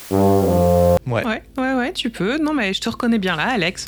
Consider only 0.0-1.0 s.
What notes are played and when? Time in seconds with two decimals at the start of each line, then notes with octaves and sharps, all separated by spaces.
0.11 G2
0.44 F2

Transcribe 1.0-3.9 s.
Ouais. Ouais, ouais, ouais, tu peux. Non, mais je te reconnais bien là, Alex.